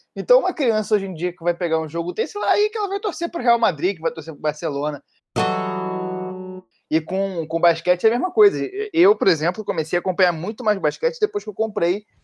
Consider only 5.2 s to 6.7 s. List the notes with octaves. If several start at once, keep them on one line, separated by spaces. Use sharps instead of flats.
E3 F#3 G3 F#4 A4 D#5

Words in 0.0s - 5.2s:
Então, uma criança hoje em dia que vai pegar um jogo desse lá, aí que ela vai torcer para o Real Madrid, que vai torcer para o Barcelona.